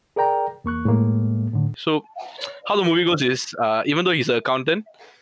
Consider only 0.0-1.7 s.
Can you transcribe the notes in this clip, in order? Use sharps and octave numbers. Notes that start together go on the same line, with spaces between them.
G#4 A#4 D5 G5 A#5
E2 A#3 C#6 F#6
A2 G#3 A#3
A2 D3